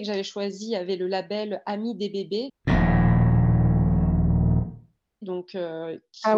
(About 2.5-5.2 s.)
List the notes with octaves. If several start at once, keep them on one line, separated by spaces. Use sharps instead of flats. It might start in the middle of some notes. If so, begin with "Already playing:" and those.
D#1 A#1 A2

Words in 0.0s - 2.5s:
que j'avais choisie avait le label Ami des bébés,